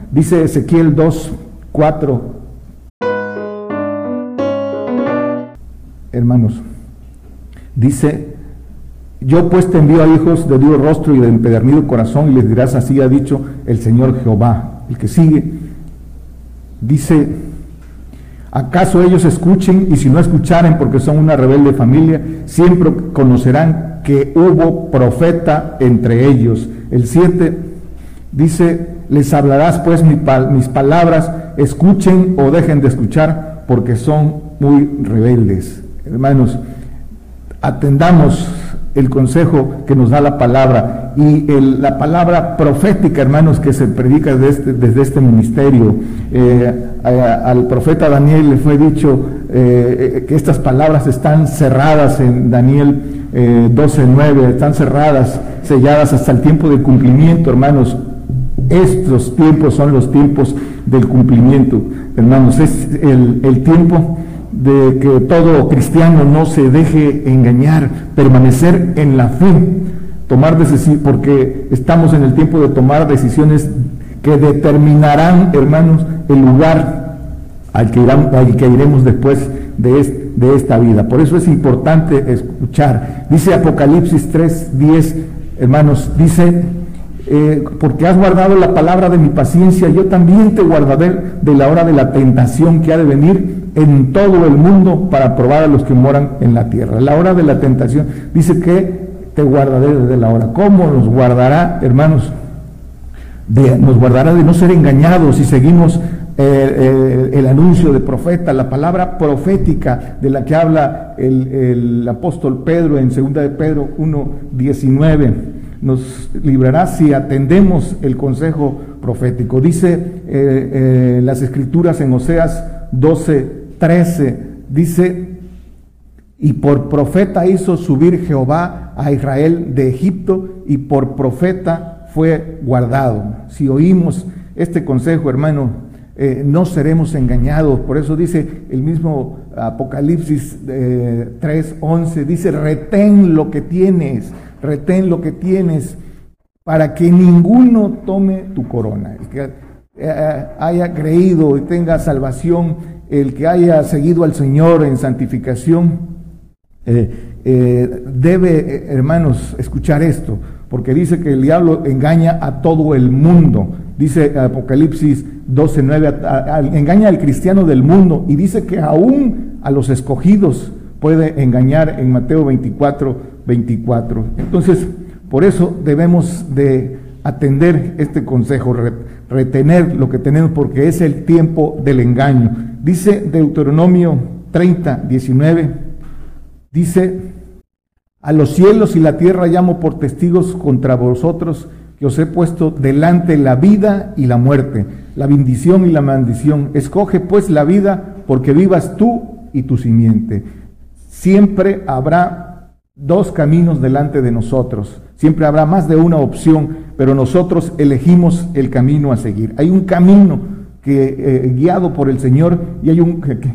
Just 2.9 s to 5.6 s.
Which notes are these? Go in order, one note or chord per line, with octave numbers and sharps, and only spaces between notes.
G#2 B4
G#3
G#2 D4
B3
G#2 C#4
G#3
B3
C#4
B2 D4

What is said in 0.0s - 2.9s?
Dice Ezequiel 2, 4,